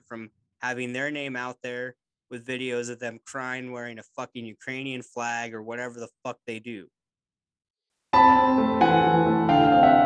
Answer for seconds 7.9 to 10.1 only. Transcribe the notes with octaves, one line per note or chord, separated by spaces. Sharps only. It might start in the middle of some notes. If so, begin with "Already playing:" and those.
C4 A5 B5
C4
A3
E3 F#5 G#5
E3
A3
D3 F5 G5
C4 F5
E5 F#5